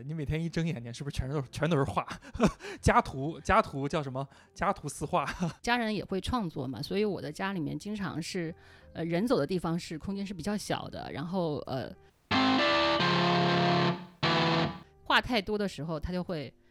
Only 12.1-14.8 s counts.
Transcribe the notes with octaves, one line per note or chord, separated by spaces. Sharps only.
G#2 C4
E4 D5
C#3 F3
D2 E3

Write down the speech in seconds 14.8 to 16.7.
画太多的时候，他就会